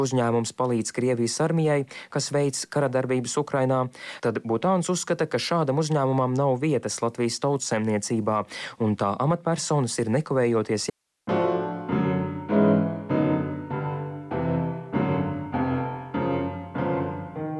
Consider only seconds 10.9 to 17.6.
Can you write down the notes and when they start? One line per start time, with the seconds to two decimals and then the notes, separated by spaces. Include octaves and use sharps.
11.27 A2 F3 A3 D4 F#4
11.89 F#2 D3 F#3
12.49 G#2 E3 G#3 C#4 E4
13.09 F#2 D3 F#3 B3 D#4
13.70 G2 D3 G3
14.31 F2 C3 E3
14.93 G#1 F#2 D3 F#3
15.52 F1 F2 C3
16.14 F#2 C#3 F3
16.74 G1 F#2 D3 F3
17.36 D#3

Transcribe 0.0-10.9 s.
uzņēmums palīdz Krievijas armijai, kas veids karadarbības Ukrainā, tad Butāns uzskata, ka šādam uzņēmumam nav vietas Latvijas tautsemniecībā, un tā amatpersonas ir nekavējoties